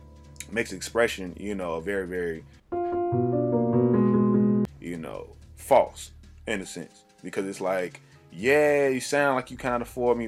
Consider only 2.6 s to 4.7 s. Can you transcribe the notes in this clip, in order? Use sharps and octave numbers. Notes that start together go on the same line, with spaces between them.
F4
F4
B2
D4
A#3
B2
G#3
G#3
G#3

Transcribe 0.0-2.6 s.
makes expression, you know, very very